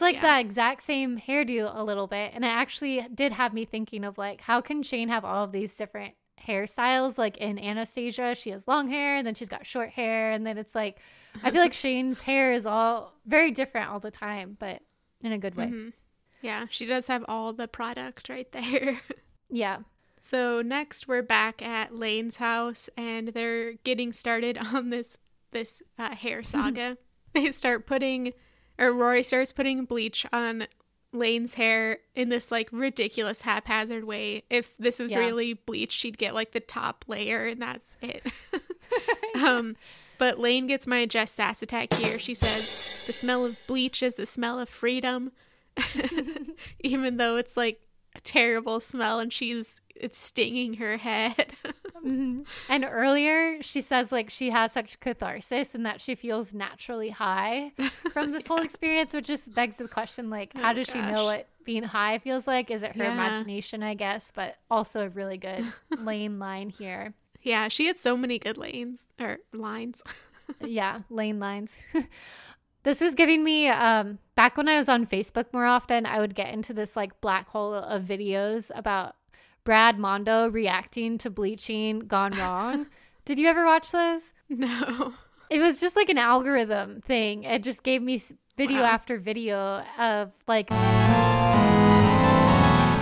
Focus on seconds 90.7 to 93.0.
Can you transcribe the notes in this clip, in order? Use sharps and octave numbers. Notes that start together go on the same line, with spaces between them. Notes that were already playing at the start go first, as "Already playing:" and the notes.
Already playing: A2 F#3 A3
G5
G#5
A#2 F3 A#3 A5
G#2 E3 G#3 B3
B5
G2 E3 A3 C4 A#5
A5
E2 B2 F#3 A3 C#4 A#5
G#5
G5